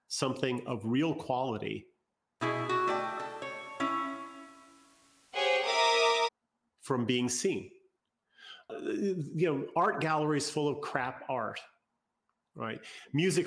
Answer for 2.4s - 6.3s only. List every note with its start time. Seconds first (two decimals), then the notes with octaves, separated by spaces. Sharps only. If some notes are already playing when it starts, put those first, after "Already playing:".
2.41 B2 E4 G#4
2.69 F#4
2.87 A3 D5 G5
3.20 A4
3.42 C#5
3.80 C#4 E4
5.33 G4 G#4 C5 C#5 F#5 G5
5.64 A#4 E5 A#5 D6 D#6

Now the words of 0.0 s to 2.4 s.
something of real quality